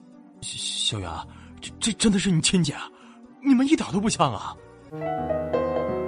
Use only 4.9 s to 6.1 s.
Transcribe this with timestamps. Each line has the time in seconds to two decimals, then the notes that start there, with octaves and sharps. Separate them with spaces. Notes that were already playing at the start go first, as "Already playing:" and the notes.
Already playing: D#3
5.01 E5
5.06 F#5
5.18 E2
5.29 D#5
5.53 E2 C5
5.76 C5
5.89 F#3